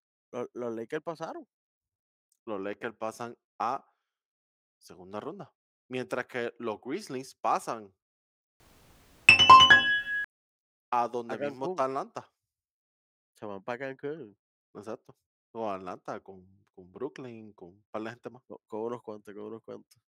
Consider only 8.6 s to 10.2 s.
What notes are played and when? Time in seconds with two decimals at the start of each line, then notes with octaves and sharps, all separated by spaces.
9.29 E7
9.39 F#7
9.50 C6
9.60 F#7
9.70 G#6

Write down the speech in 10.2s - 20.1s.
a donde mismo está Atlanta. Se van para Cancún. Exacto. O Atlanta con, con Brooklyn, con un par de gente más, Con, con unos cuantos, con unos cuantos.